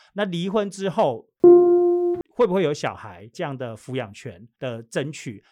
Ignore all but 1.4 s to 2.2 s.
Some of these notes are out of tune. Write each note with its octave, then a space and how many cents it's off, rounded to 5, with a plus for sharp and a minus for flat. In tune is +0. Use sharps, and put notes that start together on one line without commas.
F4 +10